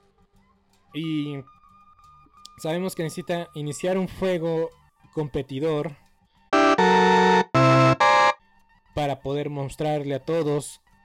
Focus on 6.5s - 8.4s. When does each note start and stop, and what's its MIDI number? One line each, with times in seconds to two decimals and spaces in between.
6.53 6.74 62
6.53 6.74 64
6.53 6.74 67
6.78 7.41 54
6.78 7.41 69
6.78 7.41 70
7.55 7.93 48
7.55 7.93 64
8.00 8.30 72
8.00 8.30 74
8.00 8.30 80
8.00 8.30 82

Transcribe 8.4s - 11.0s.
para poder mostrarle a todos